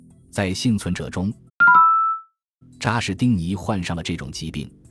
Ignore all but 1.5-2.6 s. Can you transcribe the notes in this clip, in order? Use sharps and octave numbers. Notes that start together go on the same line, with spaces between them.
F6
B5
E6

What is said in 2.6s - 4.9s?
扎什丁尼患上了这种疾病，